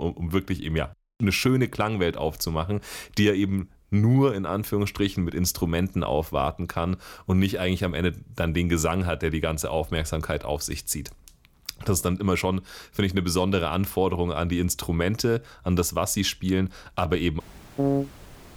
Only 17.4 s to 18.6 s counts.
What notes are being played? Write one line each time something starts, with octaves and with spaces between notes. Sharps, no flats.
C#3